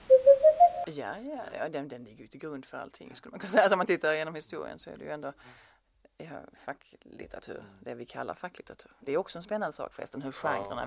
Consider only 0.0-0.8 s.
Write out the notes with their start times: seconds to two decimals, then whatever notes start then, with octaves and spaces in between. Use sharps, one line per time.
0.10 C5
0.26 C#5
0.43 D#5
0.60 F5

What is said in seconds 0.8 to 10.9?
Ja, ja, ja den, den ligger ju till grund för allting skulle man kunna säga. Alltså om man tittar genom historien så är det ju ändå ja, facklitteratur, mm. det vi kallar facklitteratur. Det är också en spännande sak förresten, hur genrerna ja.